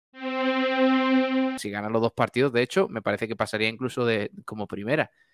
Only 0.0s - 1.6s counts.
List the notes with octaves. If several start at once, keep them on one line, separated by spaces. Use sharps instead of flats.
C4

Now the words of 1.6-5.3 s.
Si gana los dos partidos, de hecho, me parece que pasaría incluso de como primera,